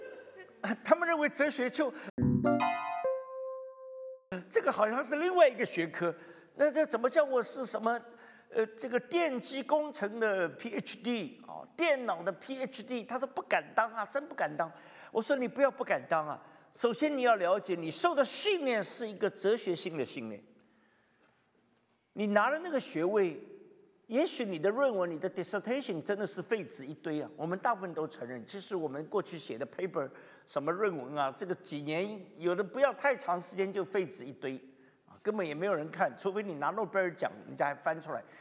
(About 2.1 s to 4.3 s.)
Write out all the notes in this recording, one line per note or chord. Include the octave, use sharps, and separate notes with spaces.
C#2 G2 B2
B2 D4 D5 F5
F5 F#5 A5 B5 C6 D#6
C5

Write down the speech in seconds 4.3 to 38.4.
这个好像是另外一个学科。那这怎么叫我是什么？呃，这个电机工程的 PhD 啊，电脑的 PhD？” 他说：“不敢当啊，真不敢当。” 我说：“你不要不敢当啊。”首先，你要了解，你受的训练是一个哲学性的训练。你拿了那个学位，也许你的论文、你的 dissertation 真的是废纸一堆啊。我们大部分都承认，其实我们过去写的 paper 什么论文啊，这个几年有的不要太长时间就废纸一堆啊，根本也没有人看，除非你拿诺贝尔奖，人家还翻出来。